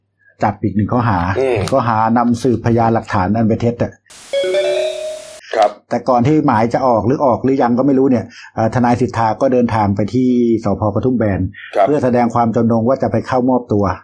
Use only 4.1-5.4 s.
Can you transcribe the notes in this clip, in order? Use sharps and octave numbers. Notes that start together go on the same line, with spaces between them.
C#5
F#4
D5
E5
D#5